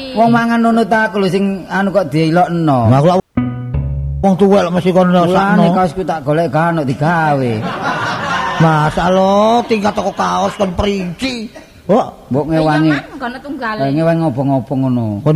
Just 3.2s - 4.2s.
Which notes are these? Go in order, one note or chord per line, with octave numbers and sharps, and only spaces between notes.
B2 B3
C#2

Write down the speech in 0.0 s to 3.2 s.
wong mangan nunut aku lho sing anu kok dielokno. Aku lak